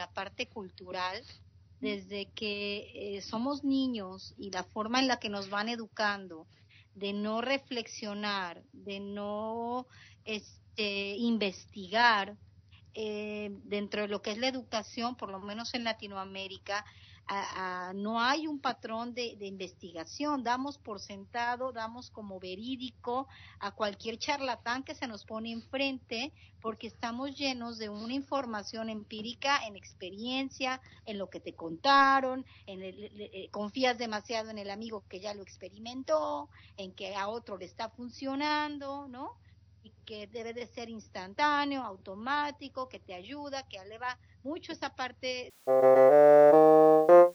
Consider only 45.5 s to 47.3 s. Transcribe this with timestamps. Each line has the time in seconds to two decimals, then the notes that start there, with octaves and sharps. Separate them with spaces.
45.67 C3
45.82 C3
45.95 C3
46.10 D3
46.52 D#3
47.09 F3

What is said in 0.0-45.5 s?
la parte cultural desde que eh, somos niños y la forma en la que nos van educando, de no reflexionar, de no este, investigar, eh, dentro de lo que es la educación, por lo menos en Latinoamérica, no hay un patrón de, investigación. Damos por sentado, damos como verídico a cualquier charlatán que se nos pone enfrente porque estamos llenos de una información empírica en experiencia, en lo que te contaron, en el, confías demasiado en el amigo que ya lo experimentó, en que a otro le está funcionando, ¿no? Y que debe de ser instantáneo, automático, que te ayuda, que eleva mucho esa parte